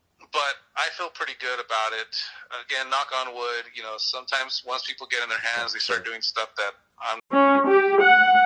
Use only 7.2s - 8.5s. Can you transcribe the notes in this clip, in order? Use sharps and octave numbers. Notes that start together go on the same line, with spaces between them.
C#4
G4
F#5